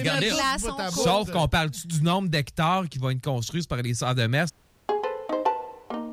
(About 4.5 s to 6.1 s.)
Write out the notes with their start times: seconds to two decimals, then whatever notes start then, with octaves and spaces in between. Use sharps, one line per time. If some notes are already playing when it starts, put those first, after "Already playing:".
4.89 G#4
5.03 A4 B4 C5
5.29 D#4 C5
5.45 A#4 B4 A5
5.90 A#3 D#4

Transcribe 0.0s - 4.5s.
bout. court. Sauf qu'on parle du nombre d'hectares qui vont être construits par les serres de mer,